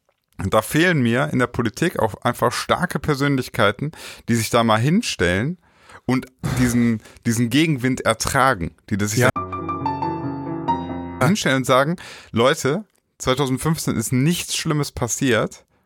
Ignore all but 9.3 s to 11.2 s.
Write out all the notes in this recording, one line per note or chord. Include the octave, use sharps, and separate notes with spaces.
F#2 D6
D6
E3
D6
C#3
A5
E3 A5
C#3
E3
F2 A#5
F2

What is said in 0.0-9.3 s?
da fehlen mir in der Politik auch einfach starke Persönlichkeiten, die sich da mal hinstellen und diesen diesen Gegenwind ertragen, die das sich Ja.